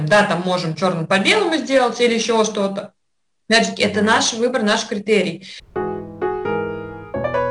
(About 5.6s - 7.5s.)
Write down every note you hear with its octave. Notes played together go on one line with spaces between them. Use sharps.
G#2 E3 F#4 G#4
F#4 G#4
G#2 E3 G#4 A#4
E2 B2 C#5
D5
B4 C#5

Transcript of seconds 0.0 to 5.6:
Да, там можем черным по белому сделать или еще что-то. Же, это наш выбор, наш критерий.